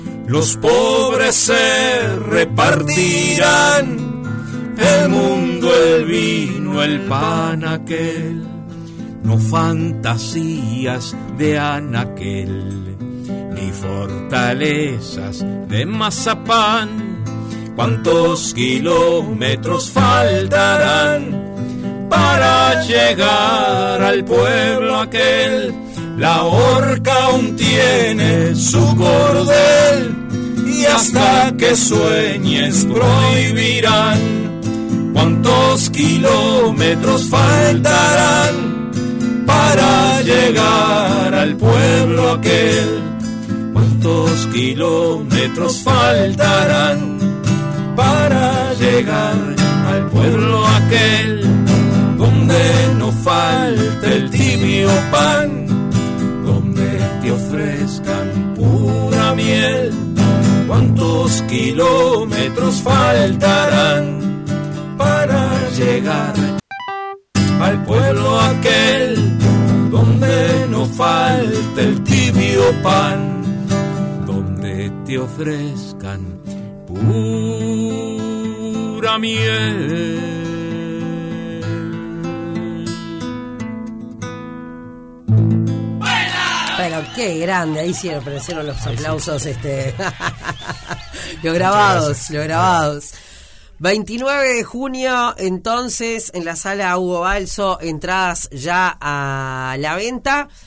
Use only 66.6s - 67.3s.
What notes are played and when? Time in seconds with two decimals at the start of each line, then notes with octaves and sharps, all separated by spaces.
66.71 G5
66.80 B5
66.88 G4